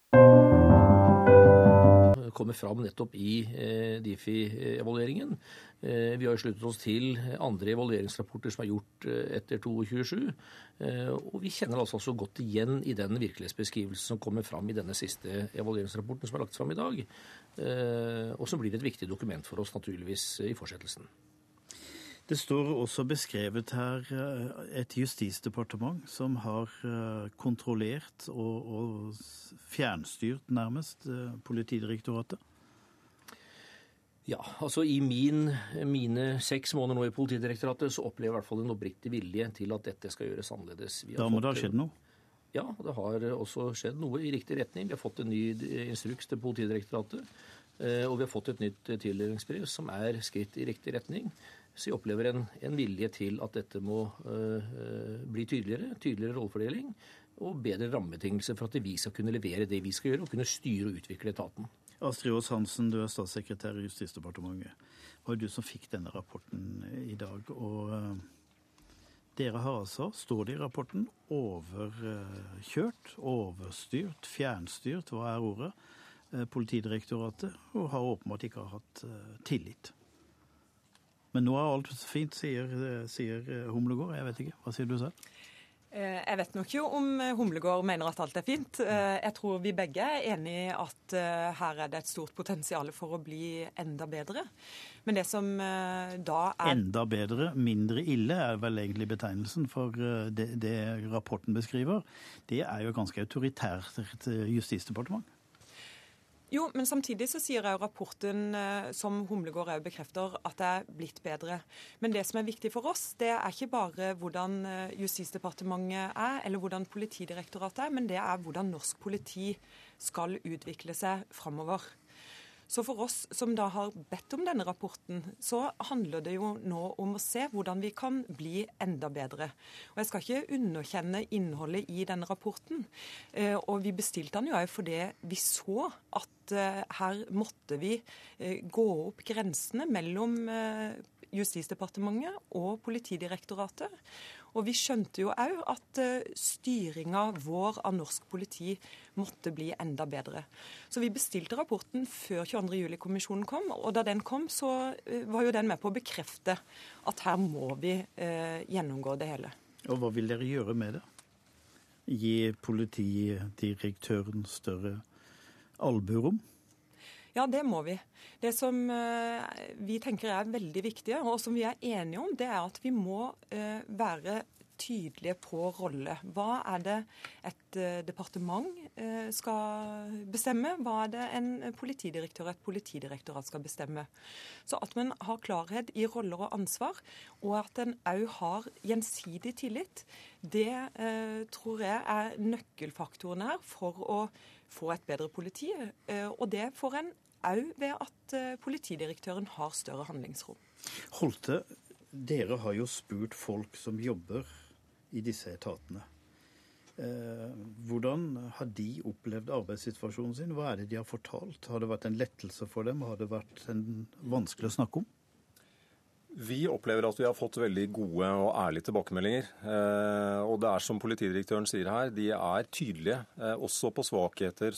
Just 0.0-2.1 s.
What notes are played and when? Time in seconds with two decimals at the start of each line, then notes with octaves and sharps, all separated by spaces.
0.13 B2 C5
0.32 D4
0.52 E2
0.70 G2
0.90 G3
1.08 G3
1.27 G2 B4
1.45 G2
1.66 G2
1.84 G2